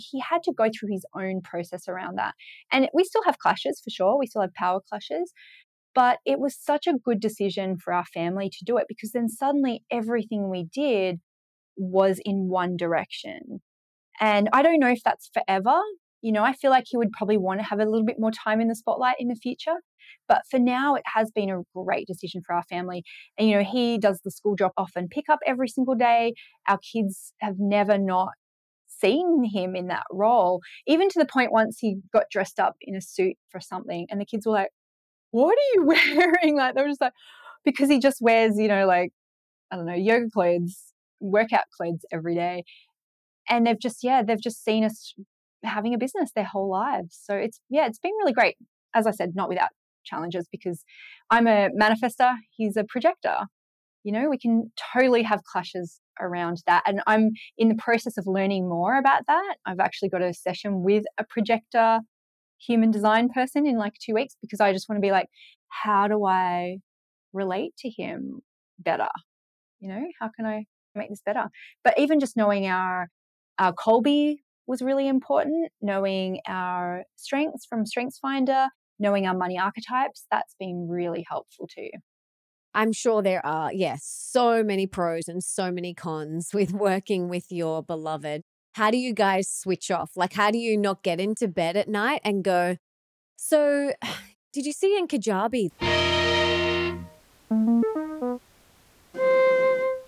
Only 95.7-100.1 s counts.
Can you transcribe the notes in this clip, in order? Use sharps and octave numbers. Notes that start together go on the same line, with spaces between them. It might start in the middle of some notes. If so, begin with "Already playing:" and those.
F2 B2 F4 A#4 D#5 E5
A3
A#3
A4
D#4
B3
C5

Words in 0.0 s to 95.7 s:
he had to go through his own process around that. And we still have clashes for sure. We still have power clashes. But it was such a good decision for our family to do it because then suddenly everything we did was in one direction. And I don't know if that's forever. You know, I feel like he would probably want to have a little bit more time in the spotlight in the future. But for now, it has been a great decision for our family. And, you know, he does the school drop off and pick up every single day. Our kids have never not seen him in that role, even to the point once he got dressed up in a suit for something and the kids were like, what are you wearing? Like, they were just like, because he just wears, you know, like, I don't know, yoga clothes, workout clothes every day. And they've just, yeah, they've just seen us having a business their whole lives. So it's, yeah, it's been really great. As I said, not without challenges because I'm a manifester, he's a projector. You know, we can totally have clashes around that. And I'm in the process of learning more about that. I've actually got a session with a projector human design person in like two weeks because I just want to be like, how do I relate to him better? You know, how can I make this better? But even just knowing our, our Kolbe was really important, knowing our strengths from StrengthsFinder, knowing our money archetypes, that's been really helpful too. I'm sure there are, yes, so many pros and so many cons with working with your beloved. How do you guys switch off? Like, how do you not get into bed at night and go, so did you see in Kajabi